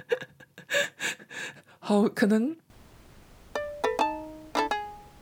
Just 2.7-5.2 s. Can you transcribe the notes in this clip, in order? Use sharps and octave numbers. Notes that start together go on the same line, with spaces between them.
D5
A4 B4
D#4 A5
D4 E4 A4
G#4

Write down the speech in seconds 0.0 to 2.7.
好可能